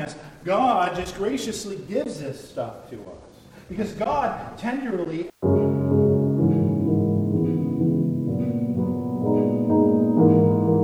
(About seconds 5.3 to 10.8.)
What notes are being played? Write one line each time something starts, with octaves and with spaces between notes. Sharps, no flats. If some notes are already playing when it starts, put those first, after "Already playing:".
F#2 C#3 G#3 C#4
F#2 C#3 G#3 C#4
G#2 E3 A#3 C#4 E4
G#2 E3 A#3 C#4 E4
C#3 E3 G#3 B3 E4
C#3 E3 G#3 B3 E4
A#2 F#3 B3
A#2 F#3 B3
A#2 G#3 B3 D#4
A#2 G#3 B3 D#4
G#2 E3 A#3
E3 A#3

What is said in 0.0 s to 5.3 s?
us, God just graciously gives this stuff to us. Because God tenderly